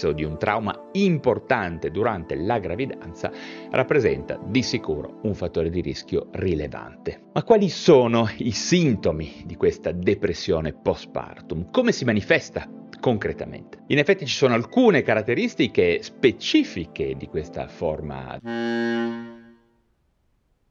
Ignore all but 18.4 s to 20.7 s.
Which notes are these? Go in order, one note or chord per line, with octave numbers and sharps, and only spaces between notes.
A#2